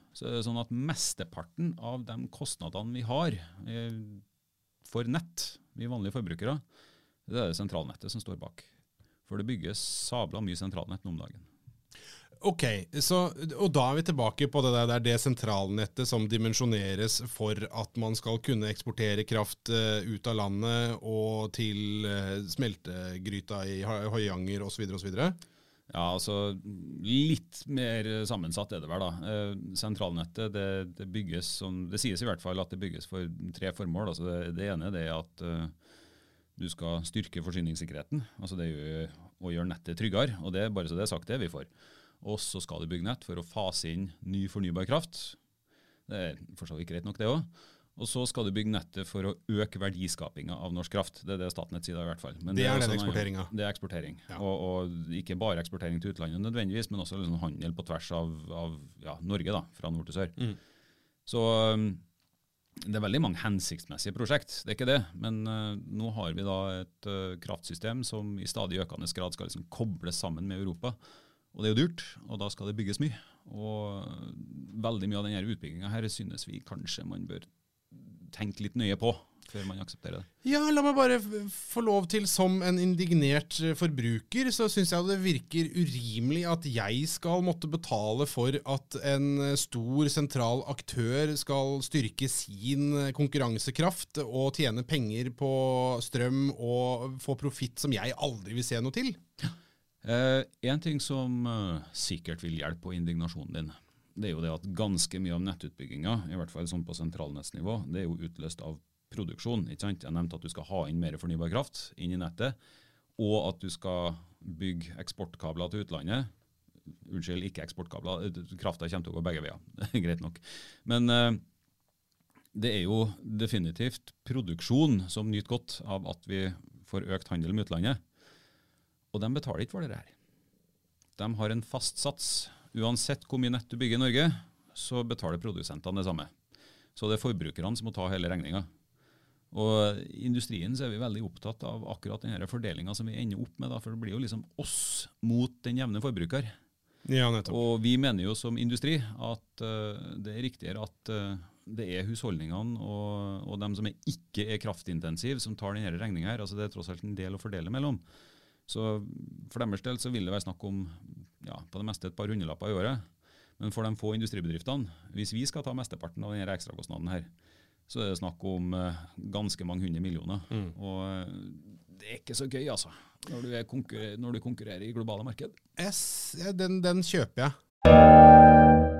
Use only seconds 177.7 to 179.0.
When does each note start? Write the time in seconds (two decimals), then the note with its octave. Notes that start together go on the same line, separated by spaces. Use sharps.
177.85 D#2 B4 D5 D#5 G5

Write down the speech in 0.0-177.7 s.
så er det sånn at mesteparten av de kostnadene vi har eh, for nett, vi vanlige forbrukere, det er det sentralnettet som står bak. For det bygges sabla mye sentralnett nå om dagen. Ok, så, og da er vi tilbake på det der, det er sentralnettet som dimensjoneres for at man skal kunne eksportere kraft uh, ut av landet og til uh, smeltegryta i Høyanger osv. osv.? Ja, altså litt mer sammensatt er det vel, da. Uh, sentralnettet det, det, bygges som Det sies i hvert fall at det bygges for tre formål. Altså det, det ene er at du skal styrke forsyningssikkerheten. altså Det er jo å gjøre nettet tryggere. og det er Bare så det er sagt, det er vi for. Og så skal du bygge nett for å fase inn ny fornybar kraft. Det er for så vidt greit nok, det òg. Og så skal du bygge nettet for å øke verdiskapinga av norsk kraft. Det er det Statnett sier i hvert fall. Men det, er, det er den eksporteringa? Det er eksportering. Ja. Og, og, ikke bare eksportering til utlandet nødvendigvis, men også liksom handel på tvers av, av ja, Norge, da, fra nord til sør. Mm. Så um, det er veldig mange hensiktsmessige prosjekt, det er ikke det. Men uh, nå har vi da et uh, kraftsystem som i stadig økende grad skal liksom kobles sammen med Europa. Og det er jo dyrt, og da skal det bygges mye. Og veldig mye av denne utbygginga her synes vi kanskje man bør tenke litt nøye på før man aksepterer det. Ja, la meg bare få lov til, som en indignert forbruker, så syns jeg det virker urimelig at jeg skal måtte betale for at en stor sentral aktør skal styrke sin konkurransekraft og tjene penger på strøm og få profitt som jeg aldri vil se noe til. Ja. Eh, en ting som uh, sikkert vil hjelpe på indignasjonen din, det er jo det at ganske mye av nettutbygginga, i hvert fall sånn på sentralnettsnivå, det er jo utløst av produksjon. ikke sant? Jeg nevnte at du skal ha inn mer fornybar kraft inn i nettet, og at du skal bygge eksportkabler til utlandet. Unnskyld, ikke eksportkabler. Krafta kommer til å gå begge veier. Greit nok. Men det er jo definitivt produksjon som nyter godt av at vi får økt handel med utlandet. Og de betaler ikke for det her. De har en fast sats. Uansett hvor mye nett du bygger i Norge, så betaler produsentene det samme. Så det er forbrukerne som må ta hele regninga. Og I industrien så er vi veldig opptatt av akkurat denne fordelinga som vi ender opp med. Da, for det blir jo liksom oss mot den jevne forbruker. Ja, nettopp. Og vi mener jo som industri at uh, det er riktigere at uh, det er husholdningene og, og dem som er ikke er kraftintensive, som tar denne regninga. Altså, det er tross alt en del å fordele mellom. Så For deres del så vil det være snakk om ja, på det meste et par hundrelapper i året. Men for de få industribedriftene, hvis vi skal ta mesteparten av denne ekstrakostnaden her, så er det snakk om uh, ganske mange hundre millioner. Mm. Og uh, det er ikke så gøy, altså, når du, konkurrer, når du konkurrerer i globale marked. S, den, den, kjøper jeg.